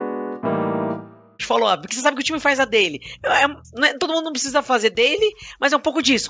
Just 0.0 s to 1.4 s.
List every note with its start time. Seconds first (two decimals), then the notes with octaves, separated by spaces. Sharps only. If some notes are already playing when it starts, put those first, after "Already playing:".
Already playing: G#3 B3 D4 F#4
0.43 A2 E3 G3 A#3 D#4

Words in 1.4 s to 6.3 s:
de follow-up, porque você sabe que o time faz a dele. É, é, todo mundo não precisa fazer dele, mas é um pouco disso.